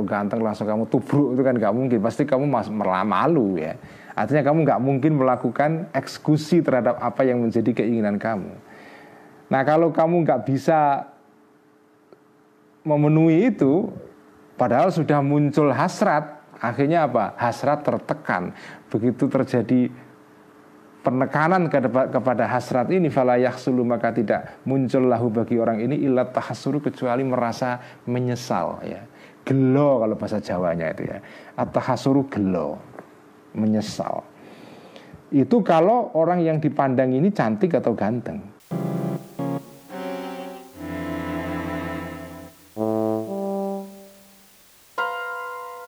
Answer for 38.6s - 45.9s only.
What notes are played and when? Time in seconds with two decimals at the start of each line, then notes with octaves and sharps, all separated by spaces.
38.71 C#3 E3 F3 G3
39.39 C#3 F3 A#3 C#4
39.90 F#3 C4 C#4 G4
40.77 F2 E3 C4 D4 E4
42.77 A2
43.28 G3
44.98 B4 F5 A#5 C6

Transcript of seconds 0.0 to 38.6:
ganteng langsung kamu tubruk itu kan nggak mungkin. Pasti kamu mas malu ya. Artinya kamu nggak mungkin melakukan eksekusi terhadap apa yang menjadi keinginan kamu. Nah kalau kamu nggak bisa memenuhi itu padahal sudah muncul hasrat akhirnya apa? Hasrat tertekan. Begitu terjadi penekanan kepada hasrat ini fala yahsulu maka tidak muncul lahu bagi orang ini ilat tahassuru kecuali merasa menyesal ya. Gelo kalau bahasa Jawanya itu ya. At-tahassuru gelo, menyesal. Itu kalau orang yang dipandang ini cantik atau ganteng.